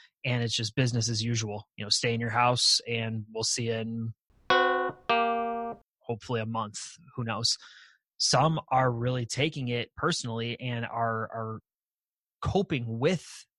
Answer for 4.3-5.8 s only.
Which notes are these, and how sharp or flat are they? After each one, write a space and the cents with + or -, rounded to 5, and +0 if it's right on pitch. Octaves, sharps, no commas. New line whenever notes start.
C4 +0 F#4 -15 B4 +35
A#3 +0 G4 +0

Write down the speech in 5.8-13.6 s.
hopefully a month. Who knows? Some are really taking it personally and are are coping with